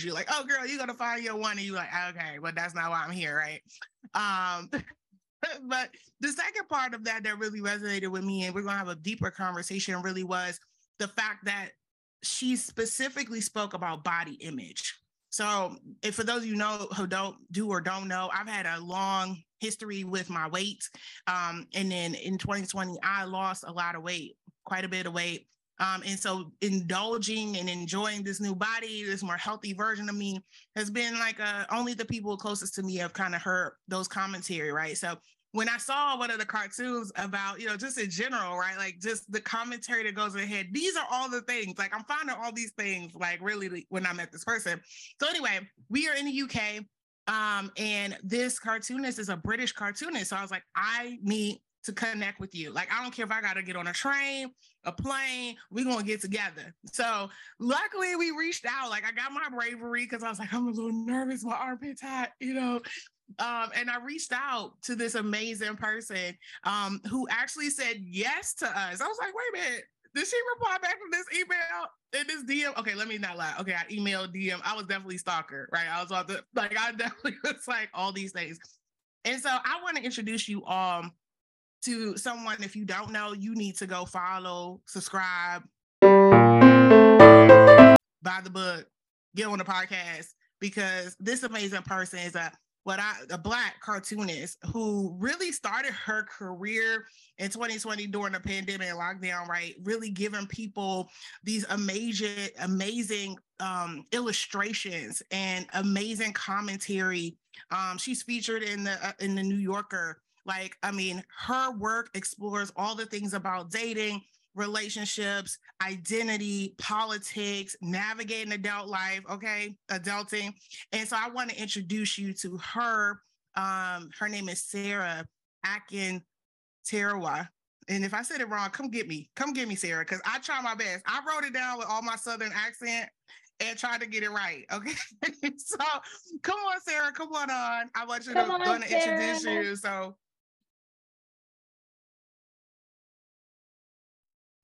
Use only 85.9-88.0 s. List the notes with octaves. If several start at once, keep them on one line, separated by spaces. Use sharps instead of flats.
G3
A#2
C4
A3
A2 D5
A2 C5
D5
C4 E5